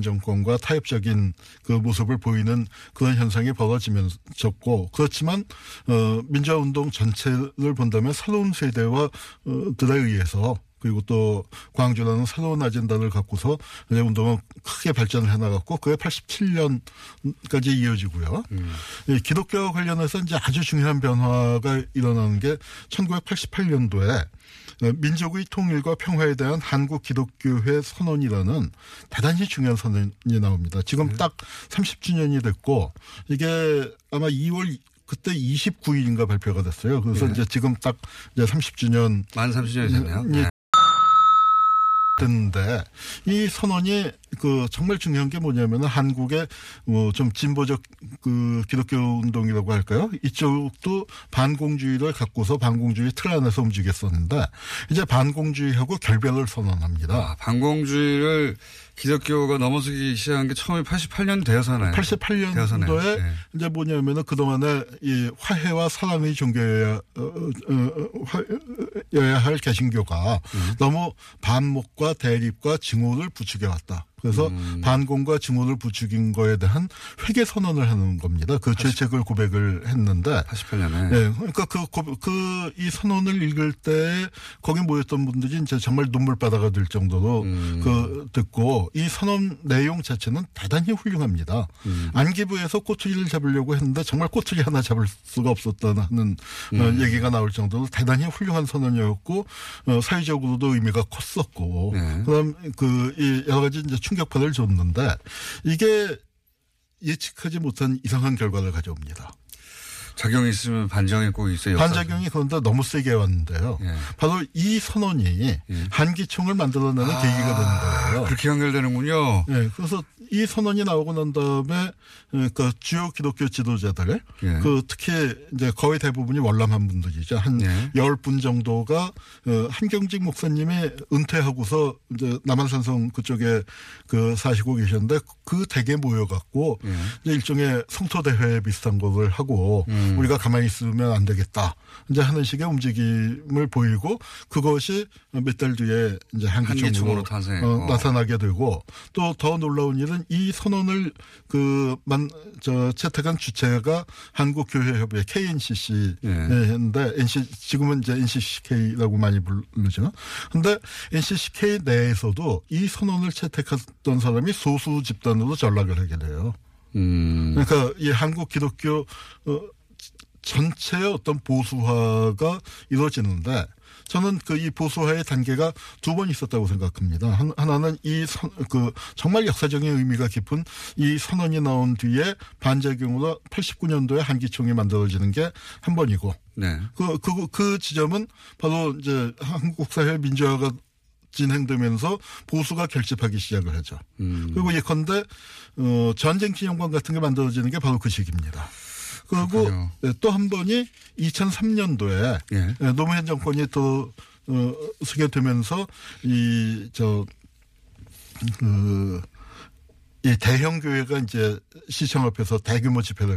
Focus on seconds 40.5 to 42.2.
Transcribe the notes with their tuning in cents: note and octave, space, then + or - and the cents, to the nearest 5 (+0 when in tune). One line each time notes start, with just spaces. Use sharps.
E6 -35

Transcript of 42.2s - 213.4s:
됐는데 이 선언이 그 정말 중요한 게 뭐냐면은 한국의 뭐좀 진보적 그 기독교 운동이라고 할까요? 이쪽도 반공주의를 갖고서 반공주의 틀 안에서 움직였었는데 이제 반공주의하고 결별을 선언합니다. 아, 반공주의를 기독교가 넘어서기 시작한 게 처음에 88년 되어서나요? 88년도에 네. 이제 뭐냐면은 그동안에 이 화해와 사랑의 종교여야, 어, 어, 어, 할 개신교가 음. 너무 반목과 대립과 증오를 부추겨왔다. 그래서 음. 반공과 증오를 부추긴 거에 대한 회개 선언을 하는 겁니다. 그 죄책을 고백을 했는데 88년에. 네, 그러니까 그, 그, 이 선언을 읽을 때 거기 모였던 분들이 이제 정말 눈물바다가 될 정도로 음. 그 듣고 이 선언 내용 자체는 대단히 훌륭합니다. 음. 안기부에서 꼬투리를 잡으려고 했는데 정말 꼬투리 하나 잡을 수가 없었다는 음. 어, 얘기가 나올 정도로 대단히 훌륭한 선언이었고 어, 사회적으로도 의미가 컸었고 네. 그다음 그이 여러 가지 이제 충격파를 줬는데 이게 예측하지 못한 이상한 결과를 가져옵니다. 작용이 있으면 반작용이 꼭 있어요. 반작용이 그런데 너무 세게 왔는데요. 예. 바로 이 선언이 한기총을 만들어내는 계기가 되는 거예요. 그렇게 연결되는군요. 예, 그래서 이 선언이 나오고 난 다음에 그 주요 기독교 지도자들, 예. 그 특히 이제 거의 대부분이 월남한 분들이죠. 한 예. 열분 정도가 어, 한경직 목사님이 은퇴하고서 이제 남한산성 그쪽에 그 사시고 계셨는데 그 댁에 모여갖고 예. 일종의 성토대회 비슷한 것을 하고 음. 우리가 가만히 있으면 안 되겠다. 이제 하는 식의 움직임을 보이고 그것이 몇달 뒤에 이제 한기총으로 탄생했고. 어, 나타나게 되고 또더 놀라운 일은 이 선언을 그만 저 채택한 주체가 한국 교회 협회 KNCC인데 예. NC 지금은 이제 NCCK라고 많이 부르죠. 근데 NCCK 내에서도 이 선언을 채택했던 사람이 소수 집단으로 전락을 하게 돼요. 음. 그러니까 이 한국 기독교 어, 전체의 어떤 보수화가 이루어지는데 저는 그이 보수화의 단계가 두번 있었다고 생각합니다. 한- 하나는 이 선, 그 정말 역사적인 의미가 깊은 이 선언이 나온 뒤에 반작용으로 89년도에 한기총이 만들어지는 게한 번이고 네. 그, 그, 그 지점은 바로 이제 한국 사회 민주화가 진행되면서 보수가 결집하기 시작을 하죠. 음. 그리고 예컨대 어, 전쟁 기념관 같은 게 만들어지는 게 바로 그 시기입니다. 그리고 그렇군요. 또한 번이 2003년도에 예. 노무현 정권이 또 어, 서게 되면서 이저 그, 이 대형 교회가 이제 시청 앞에서 대규모 집회를